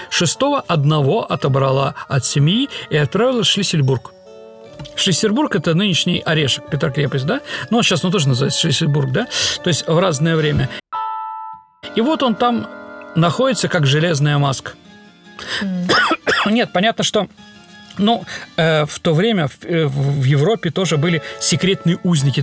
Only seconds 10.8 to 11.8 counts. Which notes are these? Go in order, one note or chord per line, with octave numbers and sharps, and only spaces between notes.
A5 B5 E6